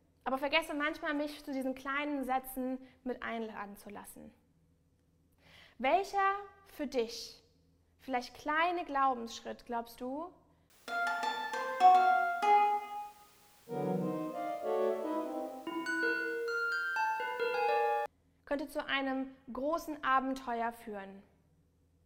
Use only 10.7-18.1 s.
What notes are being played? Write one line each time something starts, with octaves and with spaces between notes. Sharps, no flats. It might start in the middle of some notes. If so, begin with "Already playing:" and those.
F5
A5
A5
C5
F#4
F5
G#4
D3 E3 F#3 B3 A#4
D#4 C5
D5 D#5 F5
A3 F#4 A4 C#5 D5 E5
D#4 E4 B4 D#5 E5
C4
E4
F#6
A#4
F6
G6
A5
B4
A#4
G#5
D5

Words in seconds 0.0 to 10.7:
aber vergesse manchmal, mich zu diesen kleinen Sätzen mit einladen zu lassen. Welcher für dich vielleicht kleine Glaubensschritt, glaubst du,